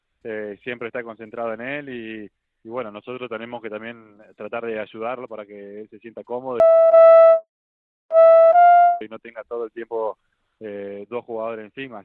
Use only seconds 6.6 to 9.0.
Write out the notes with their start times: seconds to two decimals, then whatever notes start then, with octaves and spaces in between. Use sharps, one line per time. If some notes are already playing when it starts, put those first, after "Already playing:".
Already playing: E5
6.92 E5
8.13 E5
8.53 F5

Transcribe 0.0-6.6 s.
eh, siempre está concentrado en él y, bueno, nosotros tenemos que también tratar de ayudarlo para que él se sienta cómodo